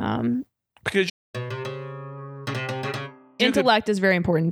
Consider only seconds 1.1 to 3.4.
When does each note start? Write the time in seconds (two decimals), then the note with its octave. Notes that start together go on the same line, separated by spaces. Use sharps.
1.35 B2
1.50 C3
1.65 C#3
2.47 C#3
2.55 C3
2.69 C3
2.83 C#3
2.94 C#3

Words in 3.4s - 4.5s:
you could, intellect is very important